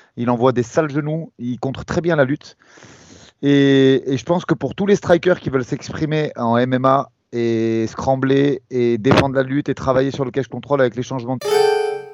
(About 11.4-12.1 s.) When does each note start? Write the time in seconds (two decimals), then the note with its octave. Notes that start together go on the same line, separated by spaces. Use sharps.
11.42 D5
11.45 G#4
11.48 A4
11.51 F#5
11.54 G5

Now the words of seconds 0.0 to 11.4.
Il envoie des sales genoux. Il contre très bien la lutte. Et, et je pense que pour tous les strikers qui veulent s'exprimer en MMA, et scrambler et défendre la lutte et travailler sur le cache control avec les changements de